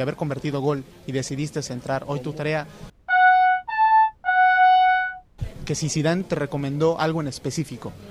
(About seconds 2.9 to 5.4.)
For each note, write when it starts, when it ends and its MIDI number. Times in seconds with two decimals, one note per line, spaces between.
3.09 3.56 78
3.69 4.05 81
4.26 5.14 78